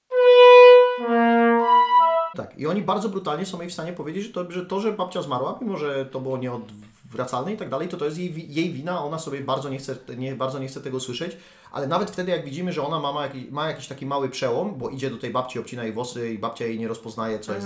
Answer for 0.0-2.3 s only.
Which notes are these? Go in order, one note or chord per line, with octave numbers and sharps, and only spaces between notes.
B4
A#3
B5
E5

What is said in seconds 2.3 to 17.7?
Tak, i oni bardzo brutalnie są jej w stanie powiedzieć, że to, że to, że babcia zmarła, mimo że to było nieodwracalne i tak dalej, to to jest jej, jej wina, ona sobie bardzo nie, chce, nie, bardzo nie chce tego słyszeć, ale nawet wtedy jak widzimy, że ona ma, ma, jakiś, ma jakiś taki mały przełom, bo idzie do tej babci, obcina jej włosy i babcia jej nie rozpoznaje, co jest